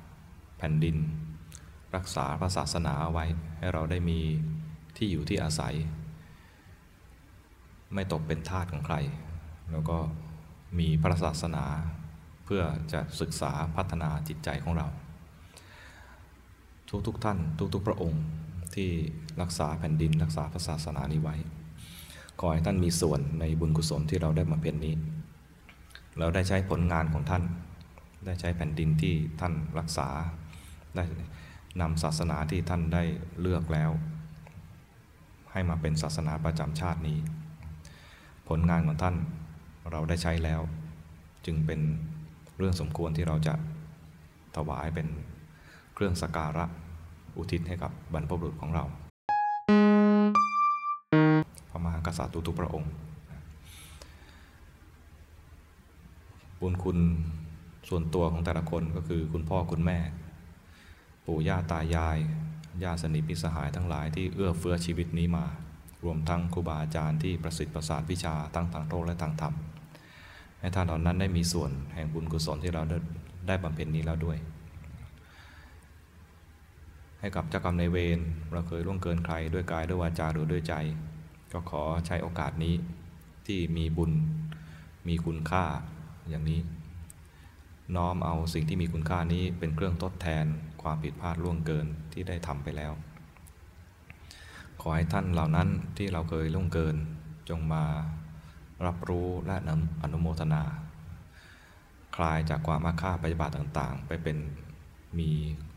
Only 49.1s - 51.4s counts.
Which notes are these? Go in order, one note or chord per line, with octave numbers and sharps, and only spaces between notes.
G#5
G#3
D6
D#3